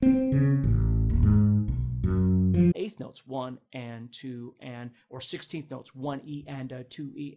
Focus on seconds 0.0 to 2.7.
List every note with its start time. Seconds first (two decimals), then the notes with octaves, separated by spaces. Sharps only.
0.02 C4
0.32 C#3
0.64 A1
1.10 D#1
1.23 G#2
1.68 B1
2.04 F#2
2.54 F3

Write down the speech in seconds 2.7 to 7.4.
eighth notes, one and two and, or 16th notes, one E and a, two E